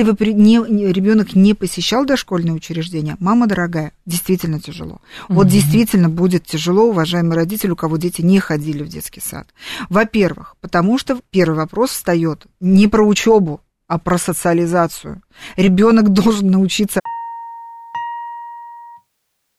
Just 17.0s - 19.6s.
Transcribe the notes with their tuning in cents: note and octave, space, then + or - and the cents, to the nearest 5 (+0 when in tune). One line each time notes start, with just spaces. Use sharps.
A#5 -10
A#5 +20